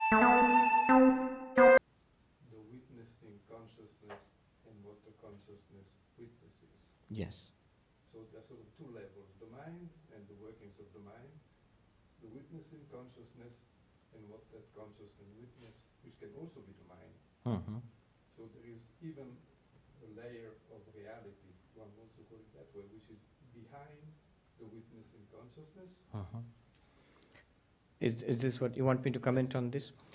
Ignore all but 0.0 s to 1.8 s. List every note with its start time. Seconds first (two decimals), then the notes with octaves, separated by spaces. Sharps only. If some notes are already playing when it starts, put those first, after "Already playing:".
Already playing: A5
0.12 A3
0.22 B3
0.89 C4
1.56 B3 C5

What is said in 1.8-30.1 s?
the witnessing consciousness and what the consciousness witnesses. Yes. So there are sort of two levels, the mind and the workings of the mind, the witnessing consciousness and what that consciousness witness, which can also be the mind. Mm-hmm. So there is even a layer of reality, one wants to call it that way, which is behind the witnessing consciousness. Uh-huh. Is, is this what you want me to comment on this?